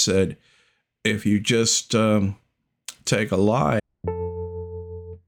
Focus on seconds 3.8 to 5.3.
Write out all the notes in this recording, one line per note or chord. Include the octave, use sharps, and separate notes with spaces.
F2 A4